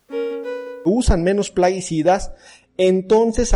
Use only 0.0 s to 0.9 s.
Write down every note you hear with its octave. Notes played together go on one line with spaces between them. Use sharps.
C#4 A#4
B4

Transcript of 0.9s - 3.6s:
usan menos plaguicidas, entonces